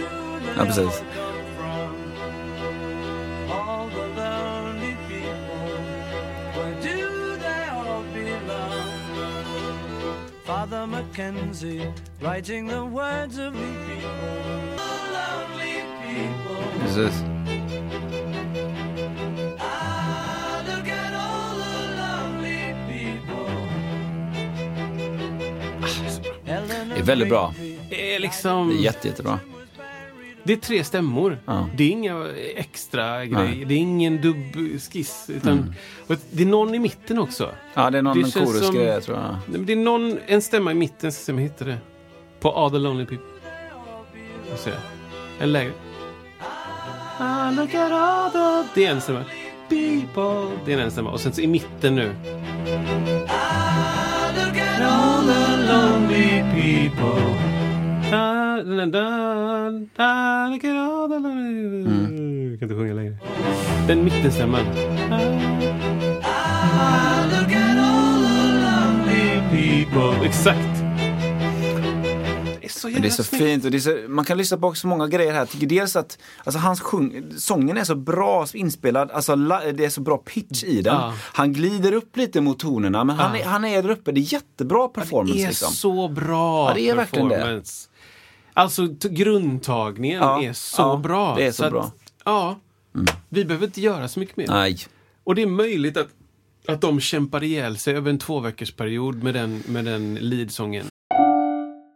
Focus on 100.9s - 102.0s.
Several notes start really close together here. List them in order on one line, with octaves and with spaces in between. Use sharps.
F#5 F5 D4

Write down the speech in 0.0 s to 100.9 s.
Ja, precis. Father Mackenzie writing the words of the people. Precis. Det är väldigt bra. Det är liksom... Jätte, jättebra. Det är tre stämmor. Ja. Det är inga extra grejer. Nej. Det är ingen dubbskiss. Utan, och det är någon i mitten också. Ja, det är någon Det korusgrej som- tror jag. Det är någon, en stämma i mitten, ska se om jag hittar det. På All the Lonely People. Jag ser. En lägre. Look at all the... Det är en stämma. People. Det är en stämma. Och sen så i mitten nu. Ah, look at all the lonely people. Lonely... Jag kan inte sjunga längre. Den mittenstämman. Exakt. Det är det är så snyggt. fint och det är så, man kan lyssna på så många grejer här. Jag tycker dels att alltså, hans sjung, sången är så bra inspelad, alltså, la, det är så bra pitch i den. Ja. Han glider upp lite mot tonerna men han, Ja. är, han är där uppe. Det är jättebra performance. Det är liksom. så bra Ja, det är verkligen det. Alltså grundtagningen Ja, är så ja, bra. det är så att, bra. Mm. Ja, vi behöver inte göra så mycket mer. Nej. Och det är möjligt att, att de kämpar ihjäl sig över en två veckors period med den, med den leadsången.